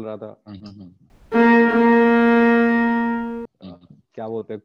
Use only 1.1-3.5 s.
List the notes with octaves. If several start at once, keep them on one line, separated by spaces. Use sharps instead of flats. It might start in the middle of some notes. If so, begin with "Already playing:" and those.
A#3
A#3